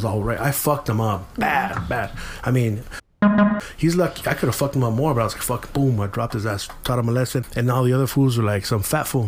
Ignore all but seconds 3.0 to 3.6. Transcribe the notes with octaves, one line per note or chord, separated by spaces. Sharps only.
G#3
G#3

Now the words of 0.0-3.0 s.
was all right. I fucked him up bad, bad. I mean,